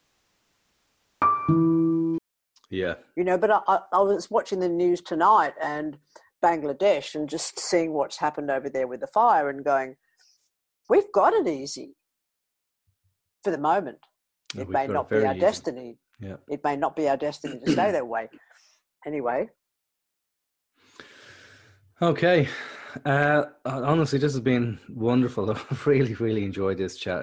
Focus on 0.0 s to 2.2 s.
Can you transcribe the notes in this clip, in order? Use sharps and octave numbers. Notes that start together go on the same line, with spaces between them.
D6
E3